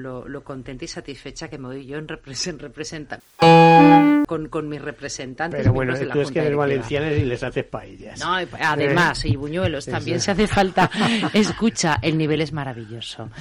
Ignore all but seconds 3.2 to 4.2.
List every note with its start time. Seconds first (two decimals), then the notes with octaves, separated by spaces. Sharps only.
3.42 E3 G#5
3.77 D4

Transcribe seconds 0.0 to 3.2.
lo, contenta y satisfecha que me voy yo en representa,